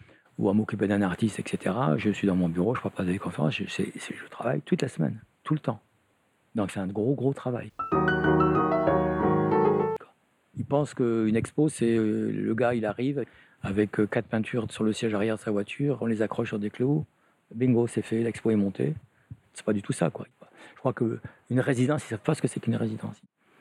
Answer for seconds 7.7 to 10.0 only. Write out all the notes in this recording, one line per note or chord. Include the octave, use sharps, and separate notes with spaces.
E6
D#2 D#3 F#3 D#6
F#6
D#2 D#3 F#3 F#6
E6
D#2 D#3 F#3 D#6
E5
D#2 D#3 F#3 C#5
G#2 D#3 F#3
G#2 D#3 F#3 A4
G#4
A4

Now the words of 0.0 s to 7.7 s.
ou à m'occuper d'un artiste, etc., je suis dans mon bureau, je ne pas des conférences, je travaille toute la semaine, tout le temps. Donc c'est un gros gros travail.